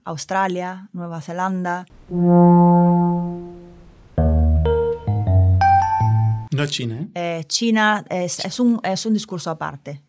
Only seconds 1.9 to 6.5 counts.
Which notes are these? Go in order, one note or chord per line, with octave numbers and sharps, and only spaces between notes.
F3
D#2
A#4
G#2
F#2
G5
A5
A2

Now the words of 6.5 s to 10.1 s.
No China. China es, es, un, es un discurso aparte.